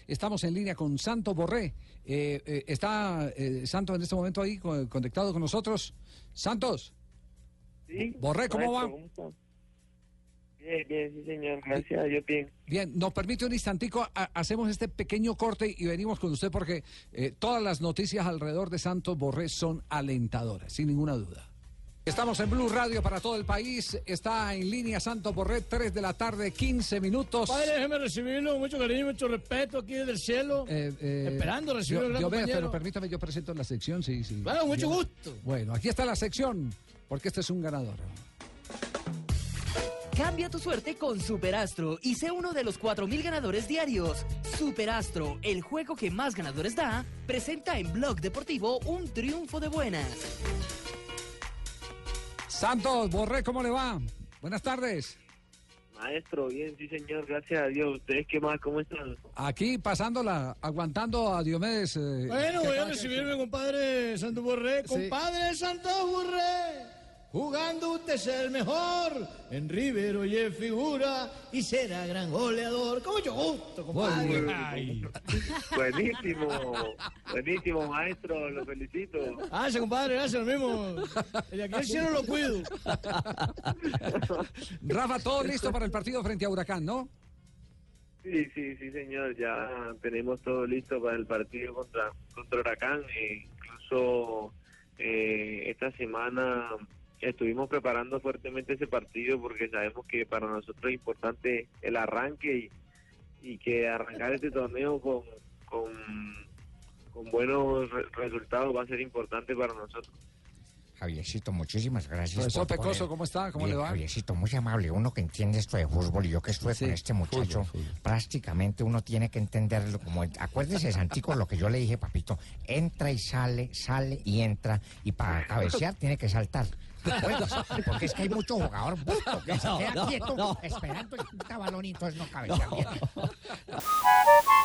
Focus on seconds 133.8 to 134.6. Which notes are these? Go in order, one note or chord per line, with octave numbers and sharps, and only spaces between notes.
D#6
F#5 G#5 B5
D5 A#5
A5 C6 C#6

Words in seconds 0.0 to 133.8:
Estamos en línea con Santo Borré. Eh, eh, ¿Está eh, Santos en este momento ahí co- conectado con nosotros? Santos. Sí. Borré, ¿cómo va? Bien, bien, sí, señor. Gracias a Dios, bien. Bien, nos permite un instantico, ha- hacemos este pequeño corte y venimos con usted porque eh, todas las noticias alrededor de Santos Borré son alentadoras, sin ninguna duda. Estamos en Blue Radio para todo el país. Está en línea Santos Borré, 3 de la tarde, 15 minutos. Padre, déjeme recibirlo con mucho cariño, mucho respeto aquí desde el cielo. Eh, eh, Esperando recibir Dio- al gran Diomedes, compañero. pero permítame, yo presento la sección, sí, sí. Bueno, mucho Yo- gusto. Bueno, aquí está la sección, porque este es un ganador. Cambia tu suerte con Superastro y sé uno de los 4.000 ganadores diarios. Superastro, el juego que más ganadores da, presenta en Blog Deportivo un triunfo de buenas. Santos Borré, ¿cómo le va? Buenas tardes. Maestro, bien, sí, señor. Gracias a Dios. ¿Ustedes qué más? ¿Cómo están? Aquí pasándola, aguantando a Diomedes. eh, Bueno, voy a recibirme, compadre Santos Borré. Sí. Compadre Santos Borré. Jugando usted es el mejor. En Rivero y en figura. Y será gran goleador. Con mucho gusto, compadre. Bueno. Ay. Buenísimo, buenísimo, maestro. Lo felicito. Gracias, compadre. Gracias, lo mismo. De aquí al cielo lo cuido. Rafa, todo listo para el partido frente a Huracán, ¿no? Sí, sí, sí, señor. Ya tenemos todo listo para el partido contra, contra Huracán. E incluso eh, esta semana estuvimos preparando fuertemente ese partido porque sabemos que para nosotros es importante el arranque y, y que arrancar este torneo con, con, con buenos re- resultados va a ser importante para nosotros. Javiercito, muchísimas gracias. Profesor por Pecoso, poner- ¿cómo está? ¿Cómo Bien, le va? Javiercito, muy amable. Uno que entiende esto de fútbol y yo que estuve Sí, con este muchacho, fútbol, fútbol. prácticamente uno tiene que entenderlo como... Acuérdese, Santico, lo que yo le dije, papito. Entra y sale, sale y entra. Y para cabecear tiene que saltar. Porque es que hay mucho jugador bruto que se queda no, quieto no. esperando el balón y entonces no cabecea bien.